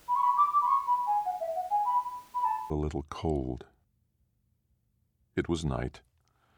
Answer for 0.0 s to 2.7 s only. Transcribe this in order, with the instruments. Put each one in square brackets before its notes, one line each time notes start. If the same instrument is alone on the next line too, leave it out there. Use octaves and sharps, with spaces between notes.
[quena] B5
C#6
B5
D6
D6
B5
C#6
B5
G#5
F#5
E5
F#5
G#5
B5
B5
A5